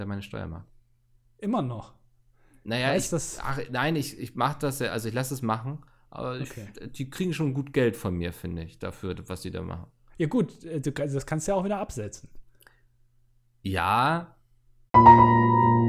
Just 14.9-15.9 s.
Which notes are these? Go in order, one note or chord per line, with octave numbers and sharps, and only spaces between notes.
A#2 B5
A#5
B5
A#2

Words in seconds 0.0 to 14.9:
der meine Steuer macht. immer noch. Naja, ich, das- ach, nein, ich, ich mache das ja, also ich lasse es machen, aber Okay. ich, die kriegen schon gut Geld von mir, finde ich, dafür, was die da machen. Ja, gut, äh, du, das kannst du ja auch wieder absetzen. Ja,